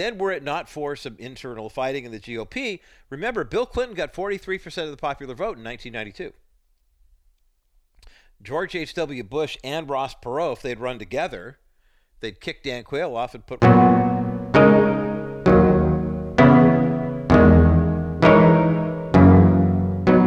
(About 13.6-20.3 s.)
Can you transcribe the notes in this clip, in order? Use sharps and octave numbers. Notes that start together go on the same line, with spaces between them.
A#2 F#3 B3 F#4
C#3 G#3 D#4 A#4 D#5
D#2 D#3 F#3
C#3 E3 B3 E4
E2 D#3 G#3
E3 G#3 D#4 A#4 C#5
F#2 C#3 E3 A#3
F#3 B3 D#4